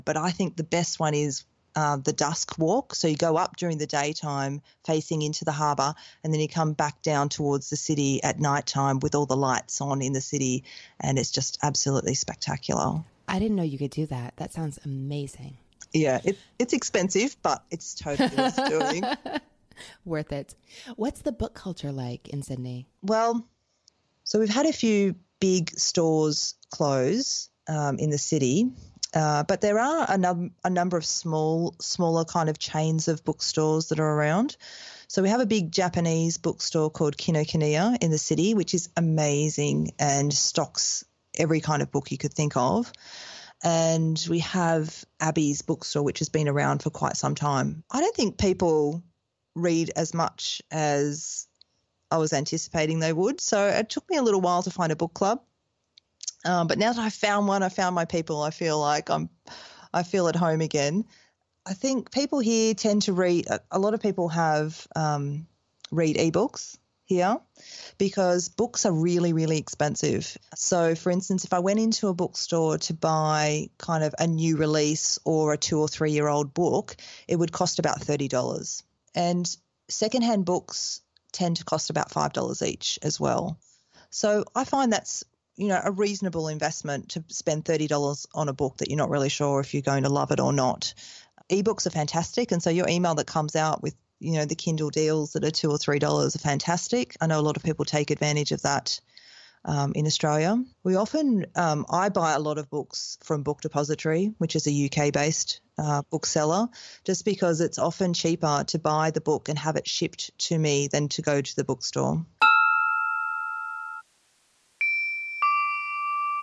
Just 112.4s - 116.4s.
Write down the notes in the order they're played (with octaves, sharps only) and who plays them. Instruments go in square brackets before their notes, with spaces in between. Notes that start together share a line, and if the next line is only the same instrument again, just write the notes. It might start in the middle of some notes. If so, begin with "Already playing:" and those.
[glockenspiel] A5 E6 F6 E7
[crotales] D7
D6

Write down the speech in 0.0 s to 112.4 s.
But I think the best one is uh, the dusk walk. So you go up during the daytime facing into the harbour, and then you come back down towards the city at night time with all the lights on in the city. And it's just absolutely spectacular. I didn't know you could do that. That sounds amazing. Yeah, it, it's expensive, but it's totally worth doing. Worth it. What's the book culture like in Sydney? Well, so we've had a few big stores close um, in the city. Uh, but there are a, num- a number of small, smaller kind of chains of bookstores that are around. So we have a big Japanese bookstore called Kinokuniya in the city, which is amazing and stocks every kind of book you could think of. And we have Abbey's bookstore, which has been around for quite some time. I don't think people read as much as I was anticipating they would. So it took me a little while to find a book club. Um, but now that I've found one, I found my people. I feel like I'm, I feel at home again. I think people here tend to read. A lot of people have um, read ebooks here because books are really, really expensive. So, for instance, if I went into a bookstore to buy kind of a new release or a two or three year old book, it would cost about $30. And secondhand books tend to cost about $5 each as well. So I find that's you know a reasonable investment to spend $30 on a book that you're not really sure if you're going to love it or not. Ebooks are fantastic and so your email that comes out with you know the Kindle deals that are 2 or 3 dollars are fantastic. I know a lot of people take advantage of that. Um, in Australia. We often, um, I buy a lot of books from Book Depository, which is a UK based uh, bookseller, just because it's often cheaper to buy the book and have it shipped to me than to go to the bookstore,